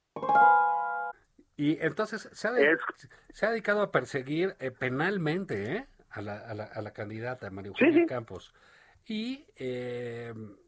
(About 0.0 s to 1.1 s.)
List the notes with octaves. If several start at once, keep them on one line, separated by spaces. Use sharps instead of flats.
C#6
C5
G#5
F5
B4